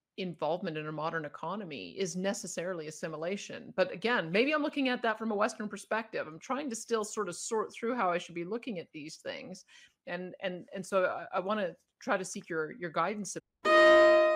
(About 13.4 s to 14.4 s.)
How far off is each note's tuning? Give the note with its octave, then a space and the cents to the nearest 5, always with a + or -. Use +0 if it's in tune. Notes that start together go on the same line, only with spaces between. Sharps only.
F4 -35 D#5 +0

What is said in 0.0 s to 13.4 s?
involvement in a modern economy is necessarily assimilation. But again, maybe I'm looking at that from a Western perspective. I'm trying to still sort of sort through how I should be looking at these things. And and and so I, I want to try to seek your your guidance a